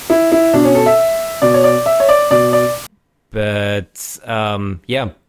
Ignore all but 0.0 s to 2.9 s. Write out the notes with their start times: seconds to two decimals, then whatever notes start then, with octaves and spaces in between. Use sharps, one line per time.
0.10 E4
0.32 E4
0.53 B2 D4
0.64 C#4
0.75 A4
0.86 E5
1.42 B2 D5
1.54 C#5
1.64 D5
1.86 E5
2.00 C#5
2.09 D5
2.31 B2 D5
2.53 D5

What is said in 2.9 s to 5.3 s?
but um, yeah,